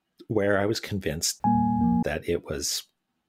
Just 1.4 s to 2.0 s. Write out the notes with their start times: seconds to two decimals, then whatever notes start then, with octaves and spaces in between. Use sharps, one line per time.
1.44 A#2 G3 A#3 G#5
1.81 F3 A#3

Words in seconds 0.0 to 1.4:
where I was convinced